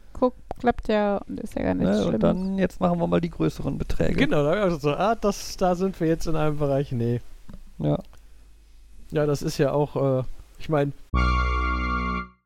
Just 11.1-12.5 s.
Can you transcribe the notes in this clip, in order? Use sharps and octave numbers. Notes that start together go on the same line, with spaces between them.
B1 C#6 D6 F6 C7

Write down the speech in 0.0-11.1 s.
Guck, klappt ja und ist ja gar nichts Ne? Schlimmes. Und dann, jetzt machen wir mal die größeren Beträge. genau, da hab ich auch so, ah, das, da sind wir jetzt in einem Bereich, nee. Ja. Ja, das ist ja auch, äh, ich meine,